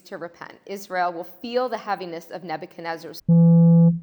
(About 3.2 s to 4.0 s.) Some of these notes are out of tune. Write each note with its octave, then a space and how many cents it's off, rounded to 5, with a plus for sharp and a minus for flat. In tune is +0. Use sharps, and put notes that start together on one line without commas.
E3 +30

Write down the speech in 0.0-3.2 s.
to repent. Israel will feel the heaviness of Nebuchadnezzar's